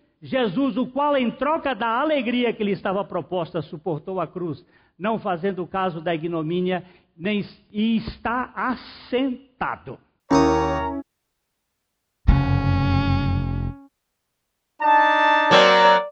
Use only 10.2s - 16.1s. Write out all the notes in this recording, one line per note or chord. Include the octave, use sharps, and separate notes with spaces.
D#2 C#4 E4 A#4 C#5 A#5 C#6 D#6
F1 F#2 C#3 C#4
D4 D#4 A5
F#3 A#3 C4 D5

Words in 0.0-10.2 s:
Jesus, o qual, em troca da alegria que lhe estava proposta, suportou a cruz, não fazendo caso da ignomínia, nem, e está assentado.